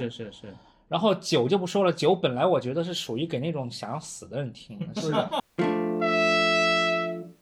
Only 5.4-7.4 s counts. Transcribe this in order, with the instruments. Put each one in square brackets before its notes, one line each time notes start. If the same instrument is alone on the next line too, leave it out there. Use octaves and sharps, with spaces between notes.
[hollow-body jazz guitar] F3 A3 D4
[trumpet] E5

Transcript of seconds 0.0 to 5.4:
是是是，然后酒就不说了，酒本来我觉得是属于给那种想要死的人听的，是的。